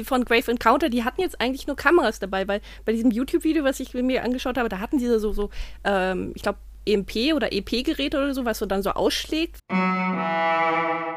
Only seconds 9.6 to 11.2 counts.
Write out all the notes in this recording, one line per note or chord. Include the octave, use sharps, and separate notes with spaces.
F#3
E3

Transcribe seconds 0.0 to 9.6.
von Grave Encounter, die hatten jetzt eigentlich nur Kameras dabei, weil bei diesem YouTube-Video, was ich mir angeschaut habe, da hatten diese so, so ähm, ich glaube, EMP oder EP-Geräte oder so, was so dann so ausschlägt,